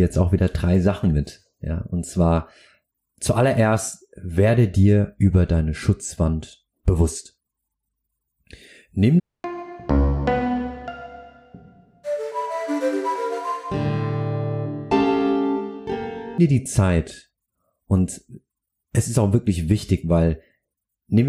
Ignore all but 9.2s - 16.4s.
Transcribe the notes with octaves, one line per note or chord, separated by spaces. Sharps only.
F4
C#2
B3
F5
D5
A4
B5
E5
D4
C5
G4
B5
A#4
F5
C6
A2 D3 G3
G#3 C#4 G4 A4 F5 A5
A#3 G4 A4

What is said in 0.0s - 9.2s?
jetzt auch wieder drei Sachen mit. Ja, und zwar zuallererst werde dir über deine Schutzwand bewusst. Nimm